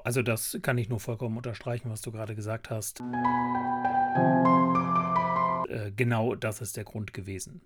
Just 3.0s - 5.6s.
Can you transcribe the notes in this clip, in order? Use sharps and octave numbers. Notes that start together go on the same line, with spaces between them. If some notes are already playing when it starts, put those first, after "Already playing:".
Already playing: B2
G#5
B5
G5
G5
C3 F3 G#5
C6
D6
D6
B5
C6